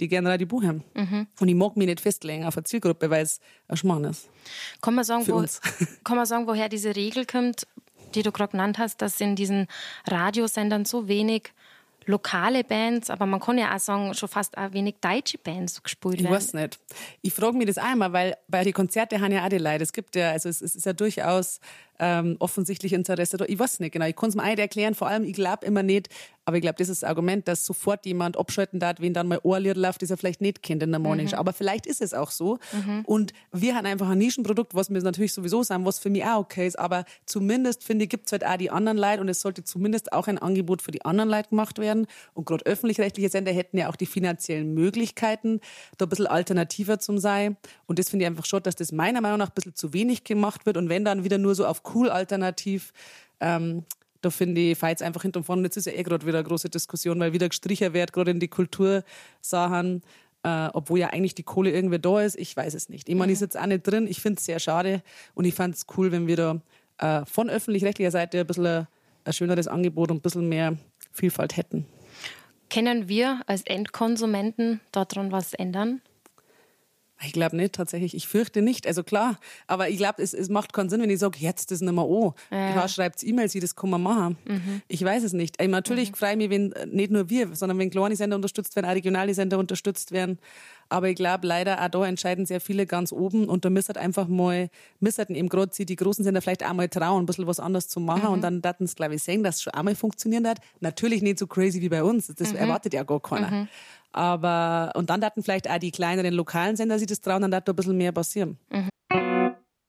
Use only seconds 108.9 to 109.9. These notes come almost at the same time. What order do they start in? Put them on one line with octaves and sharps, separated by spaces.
F#4 F#3 F4 B3